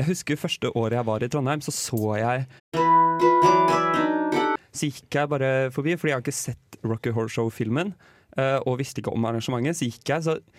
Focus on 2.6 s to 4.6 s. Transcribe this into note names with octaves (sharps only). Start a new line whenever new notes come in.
E3 B4
F4 B4
E3 F#3 D5 D6
D5 E5 G#5
D4 D#4
G4 A4 F#5